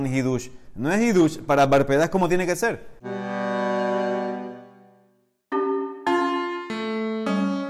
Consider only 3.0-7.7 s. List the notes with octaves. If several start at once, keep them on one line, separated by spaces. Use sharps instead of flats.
B2 G3
C#4 D4 G4
C#4 F4
A3
G3 C#4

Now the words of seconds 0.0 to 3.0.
un Hidush? No es Hidush, para Barpeda es como tiene que ser.